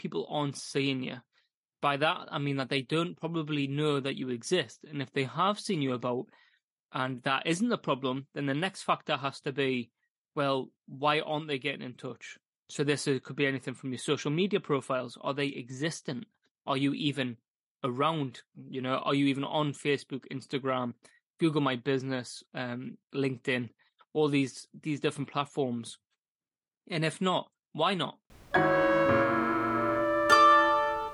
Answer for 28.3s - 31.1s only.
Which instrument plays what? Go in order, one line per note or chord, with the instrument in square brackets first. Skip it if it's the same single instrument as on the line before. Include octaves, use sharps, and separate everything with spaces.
[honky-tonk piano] G#1 F#4 G#6 [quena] E4 [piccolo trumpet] C#5
[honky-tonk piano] A#2 C#3
[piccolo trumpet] D5
[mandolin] A4 D6 [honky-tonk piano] F6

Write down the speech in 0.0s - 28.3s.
people aren't seeing you. By that, I mean that they don't probably know that you exist. And if they have seen you about and that isn't the problem, then the next factor has to be, well, why aren't they getting in touch? So this could be anything from your social media profiles. Are they existent? Are you even around? You know, are you even on Facebook, Instagram, Google My Business, um, LinkedIn, all these these different platforms? And if not, why not?